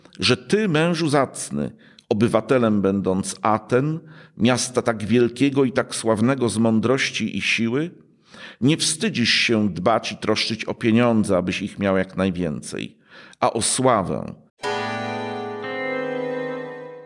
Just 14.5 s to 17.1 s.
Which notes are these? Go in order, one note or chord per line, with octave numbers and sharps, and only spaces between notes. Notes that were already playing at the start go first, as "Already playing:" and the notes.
A2 G#3 A3 B3 D4 G5
D#3 C4 B4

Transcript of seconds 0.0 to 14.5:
że ty, mężu zacny, obywatelem będąc Aten, miasta tak wielkiego i tak sławnego z mądrości i siły, nie wstydzisz się dbać i troszczyć o pieniądze, abyś ich miał jak najwięcej, a o sławę,